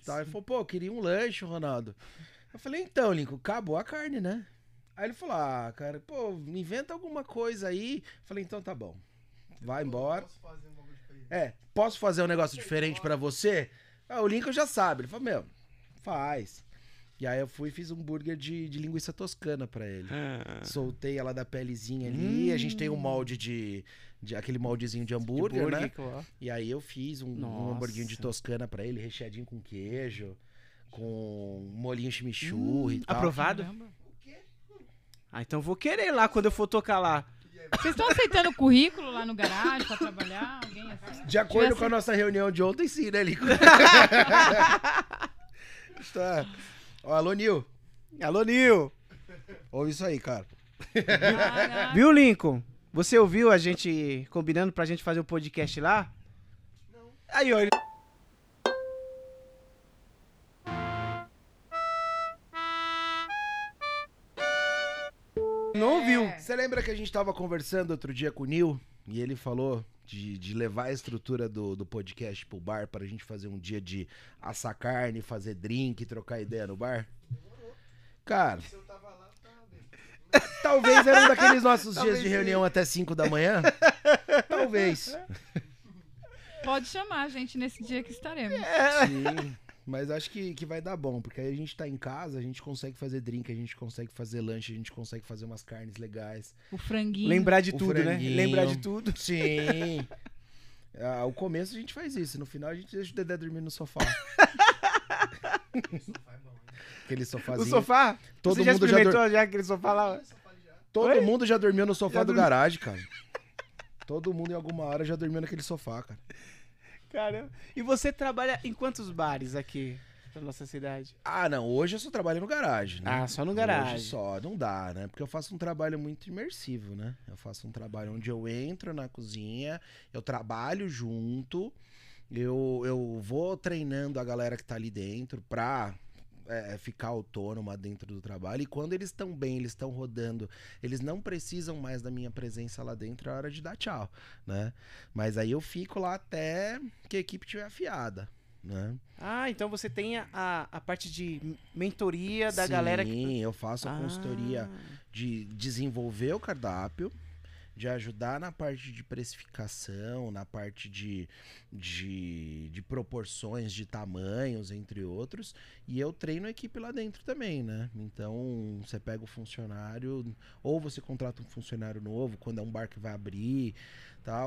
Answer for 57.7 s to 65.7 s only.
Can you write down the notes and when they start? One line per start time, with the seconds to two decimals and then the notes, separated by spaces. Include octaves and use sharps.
57.72 A5
58.66 C5
60.67 E2 A2 F4
61.73 E5
62.55 E4
63.29 G#5
63.82 D5
64.37 D5 F#5
65.37 A4